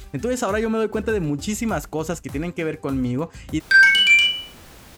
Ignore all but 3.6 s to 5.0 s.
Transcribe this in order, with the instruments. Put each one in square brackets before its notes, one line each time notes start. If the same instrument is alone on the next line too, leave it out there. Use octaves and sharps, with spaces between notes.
[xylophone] G6
C#7
F#7
D7
F#7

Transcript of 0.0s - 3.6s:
Entonces ahora yo me doy cuenta de muchísimas cosas que tienen que ver conmigo y